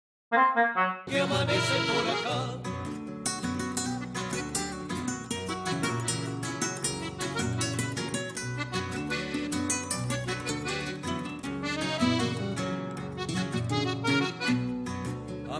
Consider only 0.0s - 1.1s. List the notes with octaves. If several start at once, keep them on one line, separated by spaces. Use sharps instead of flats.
A#3
C4
A#3
F#3